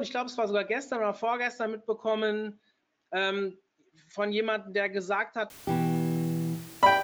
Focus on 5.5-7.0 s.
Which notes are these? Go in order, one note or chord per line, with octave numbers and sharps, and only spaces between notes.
B2 E3 G4
G4 D5 G5 B5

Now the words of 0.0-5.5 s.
ich glaube, es war sogar gestern oder vorgestern mitbekommen, ähm, von jemandem, der gesagt hat,